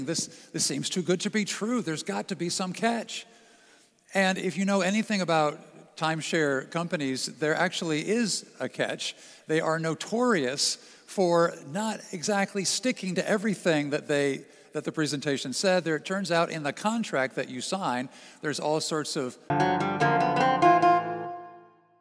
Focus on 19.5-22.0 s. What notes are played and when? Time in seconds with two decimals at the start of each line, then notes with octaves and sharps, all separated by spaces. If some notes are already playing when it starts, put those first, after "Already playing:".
Already playing: G2 D3 F3
19.60 F#3
19.80 G3
20.00 F#2 D3 F3 A#3
20.20 B3
20.36 B3
20.40 C4
20.62 A2 E3 F4
20.82 F4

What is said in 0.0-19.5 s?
This, this seems too good to be true. There's got to be some catch. And if you know anything about timeshare companies, there actually is a catch. They are notorious for not exactly sticking to everything that they that the presentation said. There it turns out in the contract that you sign, there's all sorts of